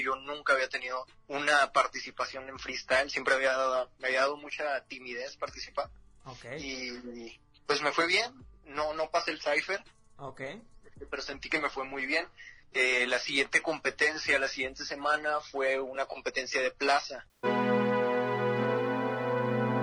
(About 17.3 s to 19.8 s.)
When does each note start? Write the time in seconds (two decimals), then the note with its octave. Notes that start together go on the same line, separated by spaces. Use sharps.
17.43 B2 G#3 B3 B4
18.55 B2 A3 C4 B4